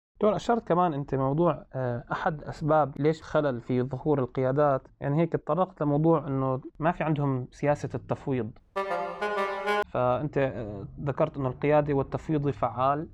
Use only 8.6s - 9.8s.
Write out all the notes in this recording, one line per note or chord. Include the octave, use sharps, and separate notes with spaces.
G3
F3
G#3
G3
G#3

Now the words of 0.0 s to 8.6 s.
دكتور أشرت كمان أنت موضوع آه، أحد أسباب ليش خلل في ظهور القيادات. يعني هيك تطرقت لموضوع أنه ما في عندهم سياسة التفويض.